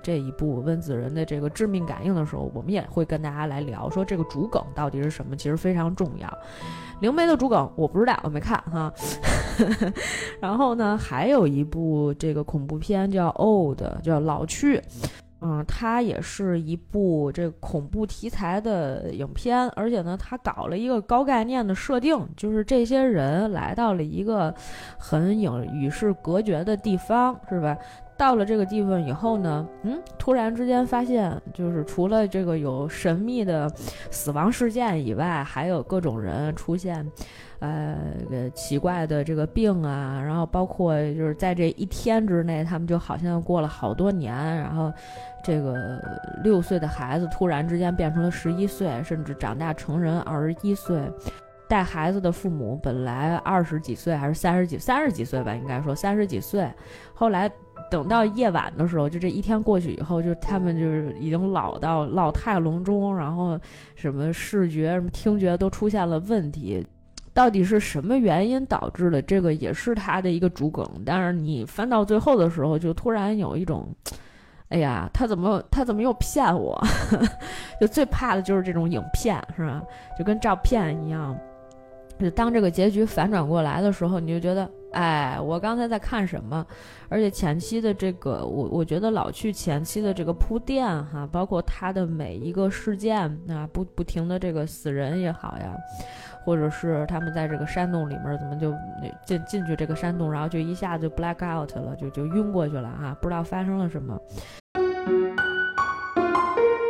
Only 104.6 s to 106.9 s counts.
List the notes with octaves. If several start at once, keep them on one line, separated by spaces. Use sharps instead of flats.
F#4
F#3
F#6
C#6
F4
C6
A#4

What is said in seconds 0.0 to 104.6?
这一部温子仁的这个致命感应的时候，我们也会跟大家来聊说这个主梗到底是什么，其实非常重要。灵媒的主梗我不知道，我没看哈。然后呢，还有一部这个恐怖片叫《Old》，叫老去。嗯，它也是一部这恐怖题材的影片，而且呢，它搞了一个高概念的设定，就是这些人来到了一个很影与世隔绝的地方，是吧？到了这个地方以后呢，嗯，突然之间发现，就是除了这个有神秘的死亡事件以外，还有各种人出现，呃，奇怪的这个病啊，然后包括就是在这一天之内，他们就好像过了好多年，然后这个六岁的孩子突然之间变成了十一岁，甚至长大成人二十一岁，带孩子的父母本来二十几岁还是三十几三十几岁吧，应该说三十几岁，后来。等到夜晚的时候，就这一天过去以后，就他们就是已经老到老态龙钟，然后什么视觉、什么听觉都出现了问题。到底是什么原因导致的？这个也是他的一个主梗。但是你翻到最后的时候，就突然有一种，哎呀，他怎么他怎么又骗我？就最怕的就是这种影片，是吧？就跟照片一样。就当这个结局反转过来的时候，你就觉得。哎，我刚才在看什么？而且前期的这个，我我觉得老去前期的这个铺垫哈，包括他的每一个事件啊，不不停的这个死人也好呀，或者是他们在这个山洞里面怎么就 进进去这个山洞，然后就一下就 black out 了，就就晕过去了哈，不知道发生了什么，